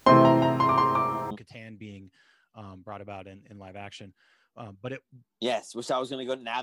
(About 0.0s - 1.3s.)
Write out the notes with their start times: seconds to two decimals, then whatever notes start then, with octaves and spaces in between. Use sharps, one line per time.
0.06 C3 E3 A3 C4 C6
0.25 A#5
0.42 A#5
0.60 C6
0.69 D6
0.78 C6
0.95 D6